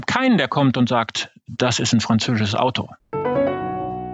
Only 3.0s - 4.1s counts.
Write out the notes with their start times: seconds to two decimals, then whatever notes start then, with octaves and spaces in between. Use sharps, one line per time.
3.13 G1 A4
3.25 B3 B4
3.35 G1 C#4 C#5
3.47 F#4 F#5
3.58 B1
3.80 B1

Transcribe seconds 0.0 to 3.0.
keinen, der kommt und sagt, das ist ein französisches Auto.